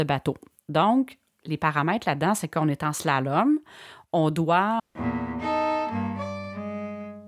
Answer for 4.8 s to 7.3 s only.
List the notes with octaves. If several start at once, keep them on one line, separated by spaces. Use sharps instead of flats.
E2 A#2
D#4 A4
G2 A#3
D5
G#3